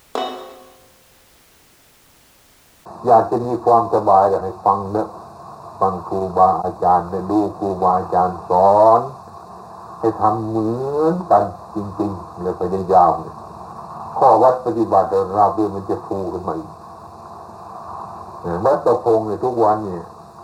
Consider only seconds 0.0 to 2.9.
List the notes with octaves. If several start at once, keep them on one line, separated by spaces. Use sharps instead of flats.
C4 F#4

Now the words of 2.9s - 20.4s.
อยากจะมีความสบายอยากให้ฟังเนอะฟังครูบาอาจารย์ได้ดูครูบาอาจารย์สอนให้ทำเหมือนกันจริงๆแล้วไปยาวเนี่ยข้อวัดปฏิบัติเราเพื่องมันจะฟูขึ้นมาอีกวัดประพงเนี่ยทุกวันเนี่ย